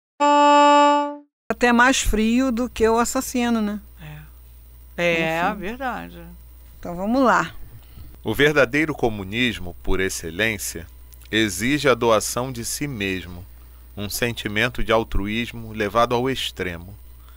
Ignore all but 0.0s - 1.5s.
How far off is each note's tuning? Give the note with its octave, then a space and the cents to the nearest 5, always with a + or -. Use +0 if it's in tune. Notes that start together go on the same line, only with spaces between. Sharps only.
D4 -20